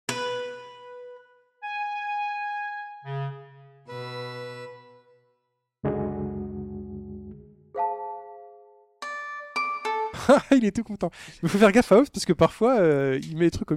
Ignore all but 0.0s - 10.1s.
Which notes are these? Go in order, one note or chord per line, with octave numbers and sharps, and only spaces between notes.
B4
G#5
C#3
B2 B4 E6
C#2 F#2 D3 G#3 F#4 G#4
G#4 C5 F5 A5
D5
D6
A4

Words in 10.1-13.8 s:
il est tout content. Il faut faire gaffe à Hobbs parce que parfois, euh, il met les trucs au